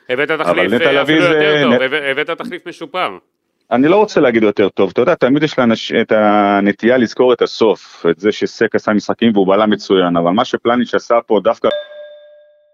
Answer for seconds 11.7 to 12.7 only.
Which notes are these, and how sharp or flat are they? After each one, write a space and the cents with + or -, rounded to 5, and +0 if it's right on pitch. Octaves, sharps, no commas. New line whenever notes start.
D5 +20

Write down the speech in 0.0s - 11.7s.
הבאת תחליף אפילו יותר טוב, הבאת תחליף משופר. אני לא רוצה להגיד יותר טוב, אתה יודע, תמיד יש לאנש, את הנטייה לזכור את הסוף, את זה שסק עשה משחקים והוא בלם מצוין, אבל מה שפלניץ' עשה פה דווקא